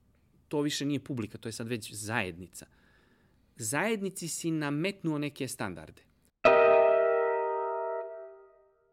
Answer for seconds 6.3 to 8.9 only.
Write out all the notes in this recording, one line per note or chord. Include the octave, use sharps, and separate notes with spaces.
G4 A#4 D#5 E5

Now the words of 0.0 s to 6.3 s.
to više nije publika, to je sad već zajednica. Zajednici si nametnuo neke standarde.